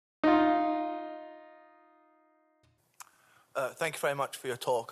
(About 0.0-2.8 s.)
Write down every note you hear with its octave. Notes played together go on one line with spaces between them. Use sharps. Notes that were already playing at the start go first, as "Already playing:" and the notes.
D#4 F4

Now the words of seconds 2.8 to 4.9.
Uh, thank you very much for your talk.